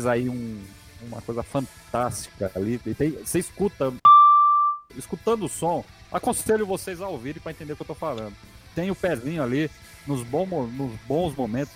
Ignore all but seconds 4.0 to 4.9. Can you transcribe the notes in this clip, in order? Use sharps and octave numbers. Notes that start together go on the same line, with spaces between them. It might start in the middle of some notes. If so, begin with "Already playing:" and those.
D6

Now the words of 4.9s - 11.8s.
escutando o som, aconselho vocês a ouvirem para entender o que eu tô falando. Tem o pezinho ali nos, bom, nos bons momentos,